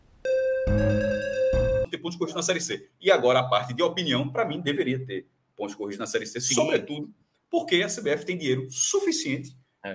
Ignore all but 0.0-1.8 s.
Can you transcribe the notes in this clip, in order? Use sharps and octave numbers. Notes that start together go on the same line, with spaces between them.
C5
G#2 C5
C#5
C5
C#5
C5
C#5
C5
A2 C5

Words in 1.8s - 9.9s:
de ter pontos corridos na Série C. E agora, a parte de opinião, para mim, deveria ter pontos corridos na Série C, Sim. sobretudo porque a CBF tem dinheiro suficiente é.